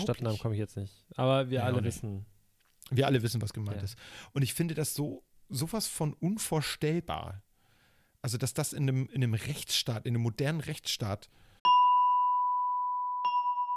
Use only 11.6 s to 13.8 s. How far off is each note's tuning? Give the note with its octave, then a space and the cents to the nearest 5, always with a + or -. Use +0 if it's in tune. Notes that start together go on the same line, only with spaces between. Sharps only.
B5 +5
B5 -10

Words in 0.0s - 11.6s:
Stadtnamen komme ich jetzt nicht. Aber wir Ja, alle wissen. Wir alle wissen, was gemeint Ja. ist. Und ich finde das so sowas von unvorstellbar. Also, dass das in einem, in einem Rechtsstaat, in einem modernen Rechtsstaat